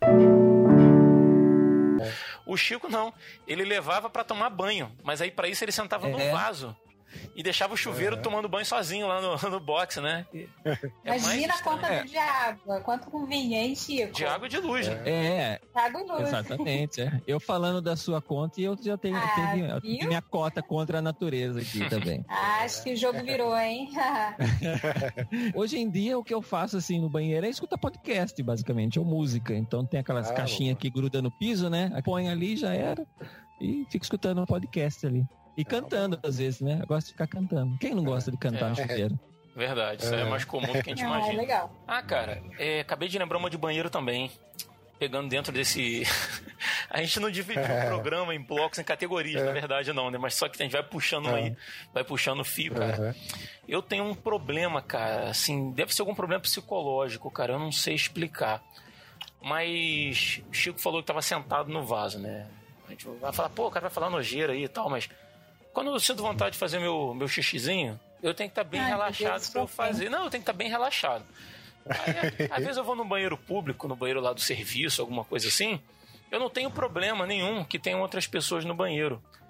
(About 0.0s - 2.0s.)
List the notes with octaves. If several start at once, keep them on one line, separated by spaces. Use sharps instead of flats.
E5
B2 F#3 A3 D5
D3 F#3 A3